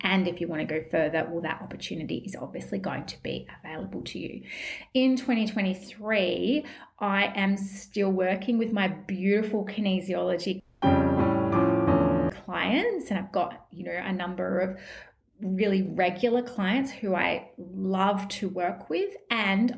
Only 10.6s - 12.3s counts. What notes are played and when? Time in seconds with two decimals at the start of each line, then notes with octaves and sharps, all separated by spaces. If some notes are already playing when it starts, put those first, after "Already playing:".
10.82 F2 C#3 G3 C#4 G5
11.17 A2 G3 C#4
11.52 A2 F3 C#4 D6
11.87 E2 D3 F3 A3 C#4